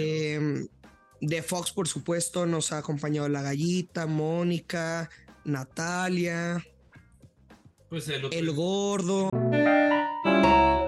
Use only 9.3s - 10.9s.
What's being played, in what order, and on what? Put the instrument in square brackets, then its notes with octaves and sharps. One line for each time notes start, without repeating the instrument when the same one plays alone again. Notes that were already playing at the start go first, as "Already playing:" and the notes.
[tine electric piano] B2 A3
[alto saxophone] D4
[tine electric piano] D#5 F5 G5
A#5 B5
[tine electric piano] G3 C#4 F4 [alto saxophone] E4
[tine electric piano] C#2 [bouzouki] F#4 C#5 A#5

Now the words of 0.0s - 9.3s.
Eh, de Fox, por supuesto, nos ha acompañado La Gallita, Mónica, Natalia, Pues el, otro, El el Gordo.